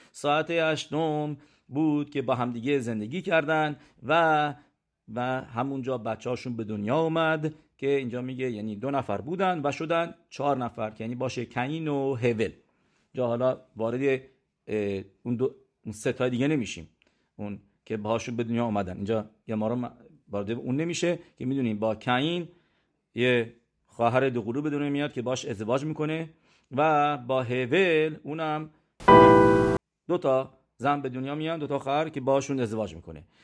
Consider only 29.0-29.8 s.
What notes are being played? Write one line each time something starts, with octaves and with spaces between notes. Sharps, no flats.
B1 A2 E3 G4 B4